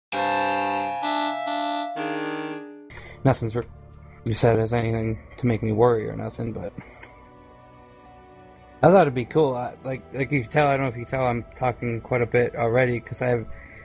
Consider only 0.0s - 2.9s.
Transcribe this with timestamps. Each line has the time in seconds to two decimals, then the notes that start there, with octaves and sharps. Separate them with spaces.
0.13 G2 C5 F5 G#5 A5
1.02 D4 E5
1.47 D4
1.96 D#3 D4 G#4